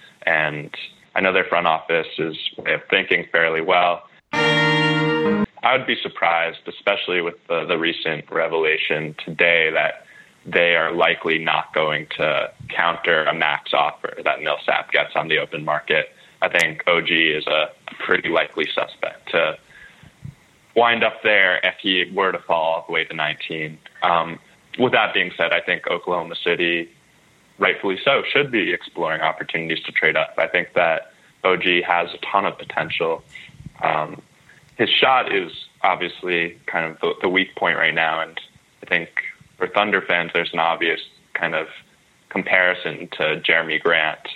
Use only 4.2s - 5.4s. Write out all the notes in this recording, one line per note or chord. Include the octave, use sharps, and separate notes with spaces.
D#3 A#3 D4 A#4
G#3 D#4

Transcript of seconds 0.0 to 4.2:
and I know their front office is way of thinking fairly well.